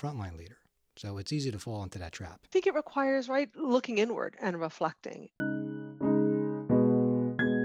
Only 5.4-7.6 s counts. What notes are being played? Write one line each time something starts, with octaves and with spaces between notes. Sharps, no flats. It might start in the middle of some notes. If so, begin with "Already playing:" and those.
Already playing: C#3 G#3 D#4 F#6
C#3 G#3 D#4
B2 G#3 B3
B2 G#3 B3 G#6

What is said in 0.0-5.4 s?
frontline leader. So it's easy to fall into that trap. I think it requires, right, looking inward and reflecting.